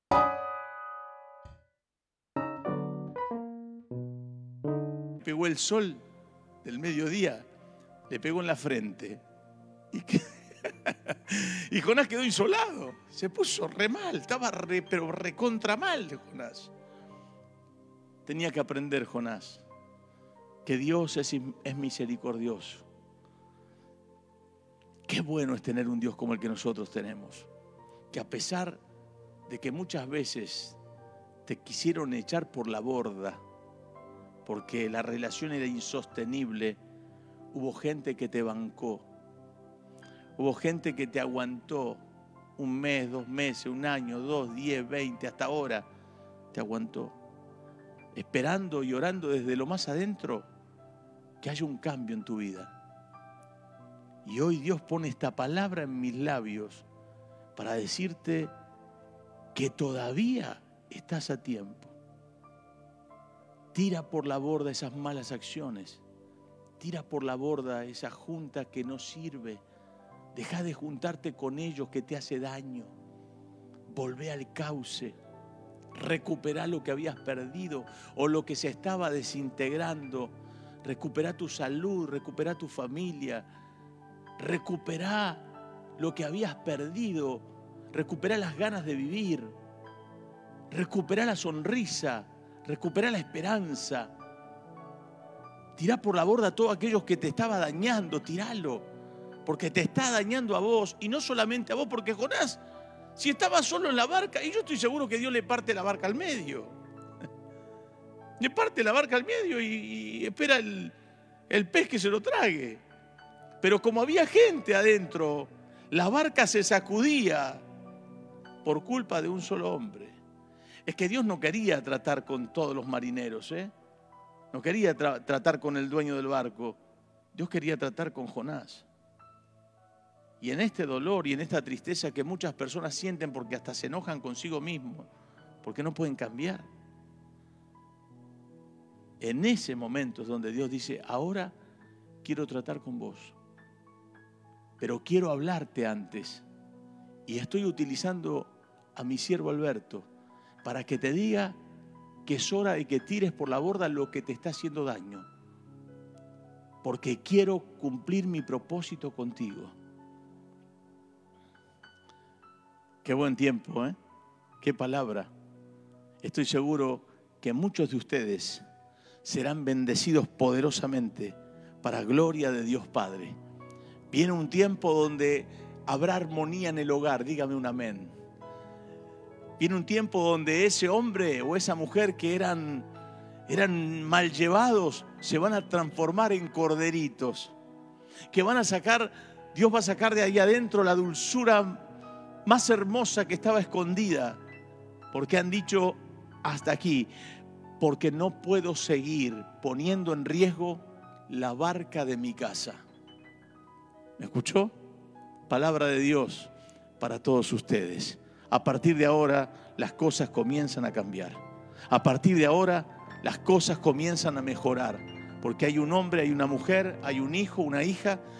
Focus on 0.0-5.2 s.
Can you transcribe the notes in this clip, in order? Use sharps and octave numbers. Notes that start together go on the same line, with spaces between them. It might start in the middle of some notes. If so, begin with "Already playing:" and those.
C#5 D5 F#5 G#5 B5 D#6
C#3 C#4 D#4 A#5 E6
D3 F#3 B3 F#4 D5
B4 B5
A#3
B2
D3 D#4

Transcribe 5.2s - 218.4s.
pegó el sol del mediodía, le pegó en la frente. Y, y Jonás quedó insolado. Se puso re mal, estaba re, pero recontra mal de Jonás. Tenía que aprender Jonás que Dios es, es misericordioso. Qué bueno es tener un Dios como el que nosotros tenemos. Que a pesar de que muchas veces te quisieron echar por la borda, porque la relación era insostenible, hubo gente que te bancó, hubo gente que te aguantó un mes, dos meses, un año, dos, diez, veinte, hasta ahora, te aguantó, esperando y orando desde lo más adentro que haya un cambio en tu vida. Y hoy Dios pone esta palabra en mis labios para decirte que todavía estás a tiempo. Tira por la borda esas malas acciones. Tira por la borda esa junta que no sirve. Deja de juntarte con ellos que te hace daño. Volvé al cauce. Recupera lo que habías perdido o lo que se estaba desintegrando. Recupera tu salud, recupera tu familia, recupera lo que habías perdido, recupera las ganas de vivir, recupera la sonrisa, recupera la esperanza. Tirá por la borda a todos aquellos que te estaba dañando, tiralo, porque te está dañando a vos y no solamente a vos, porque Jonás, si estaba solo en la barca, y yo estoy seguro que Dios le parte la barca al medio, le parte la barca al medio y, espera el, pez que se lo trague. Pero como había gente adentro, la barca se sacudía por culpa de un solo hombre. Es que Dios no quería tratar con todos los marineros, ¿eh? No quería tratar con el dueño del barco. Dios quería tratar con Jonás. Y en este dolor y en esta tristeza que muchas personas sienten porque hasta se enojan consigo mismos, porque no pueden cambiar. En ese momento es donde Dios dice, ahora quiero tratar con vos pero quiero hablarte antes. Y estoy utilizando a mi siervo Alberto para que te diga que es hora de que tires por la borda lo que te está haciendo daño. Porque quiero cumplir mi propósito contigo. Qué buen tiempo, ¿eh? Qué palabra. Estoy seguro que muchos de ustedes serán bendecidos poderosamente para gloria de Dios Padre. Viene un tiempo donde habrá armonía en el hogar, dígame un amén. Viene un tiempo donde ese hombre o esa mujer que eran, eran mal llevados se van a transformar en corderitos. Que van a sacar, Dios va a sacar de ahí adentro la dulzura más hermosa que estaba escondida. Porque han dicho hasta aquí, porque no puedo seguir poniendo en riesgo la barca de mi casa. ¿Me escuchó? Palabra de Dios para todos ustedes. A partir de ahora las cosas comienzan a cambiar. A partir de ahora las cosas comienzan a mejorar. Porque hay un hombre, hay una mujer, hay un hijo, una hija